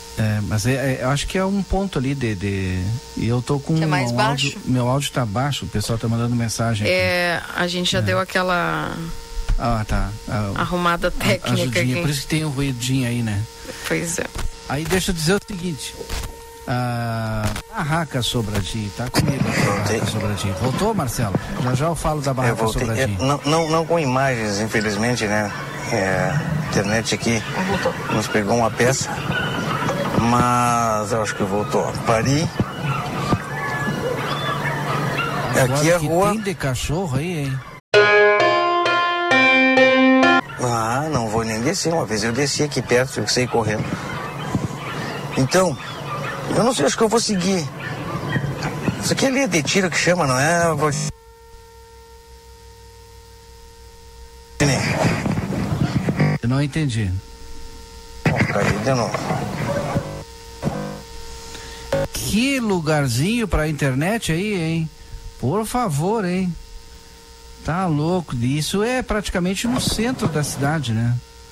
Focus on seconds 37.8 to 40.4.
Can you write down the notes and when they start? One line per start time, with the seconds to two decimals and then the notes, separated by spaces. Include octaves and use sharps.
37.94 G#3
38.40 F4
38.86 F4
39.31 C4
39.77 C4
40.23 F4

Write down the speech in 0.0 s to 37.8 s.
É, mas é, é, eu acho que é um ponto ali de. de e eu tô com. É mais um baixo? Áudio, meu áudio tá baixo, o pessoal tá mandando mensagem. É, a gente já É. deu aquela Ah, tá. Ah, arrumada técnica ajudinha, por aqui. isso que tem um ruidinho aí, né? Pois é. Aí deixa eu dizer o seguinte. A barraca Sobradinho, tá comigo aqui, a barraca Sobradinho. Voltou, Marcelo? Já já eu falo da barraca. É, Sobradinho. não, não, não com imagens, infelizmente, né? É, a internet aqui nos pegou uma peça. Mas eu acho que voltou. Pari. Agora aqui é a rua. tem de cachorro aí, hein?